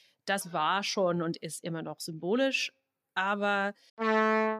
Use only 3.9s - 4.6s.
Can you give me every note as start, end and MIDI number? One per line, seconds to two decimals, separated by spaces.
4.01 4.55 57